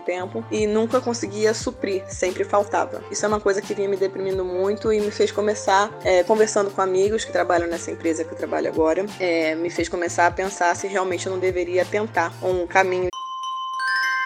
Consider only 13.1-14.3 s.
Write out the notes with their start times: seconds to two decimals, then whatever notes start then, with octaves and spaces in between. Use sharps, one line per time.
13.13 C6
13.43 C6
13.73 C6
13.80 G6
13.88 A6
13.96 A#6
14.03 C6 C7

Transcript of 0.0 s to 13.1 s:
tempo e nunca conseguia suprir, sempre faltava. Isso é uma coisa que vinha me deprimindo muito e me fez começar, é, conversando com amigos que trabalham nessa empresa que eu trabalho agora, é, me fez começar a pensar se realmente eu não deveria tentar um caminho